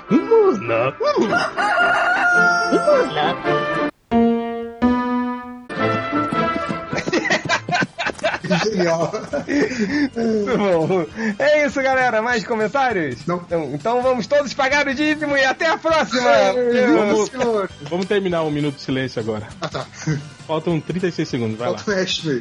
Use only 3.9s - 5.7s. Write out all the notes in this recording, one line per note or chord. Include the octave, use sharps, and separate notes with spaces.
A#3
B3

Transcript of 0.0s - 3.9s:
humana.